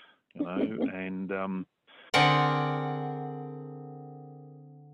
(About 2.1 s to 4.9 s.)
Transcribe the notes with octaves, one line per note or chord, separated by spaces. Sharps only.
D3 C4 G#4 A#4 D5 F#5